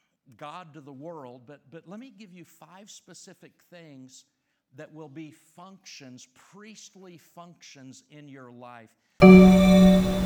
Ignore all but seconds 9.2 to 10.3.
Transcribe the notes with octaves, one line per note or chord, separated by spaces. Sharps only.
F#3 D5